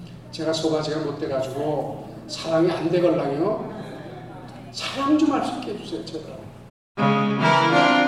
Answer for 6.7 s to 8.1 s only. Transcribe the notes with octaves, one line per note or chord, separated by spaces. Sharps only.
C#3 G#3
E3 E4 A#4
C4 D4 F4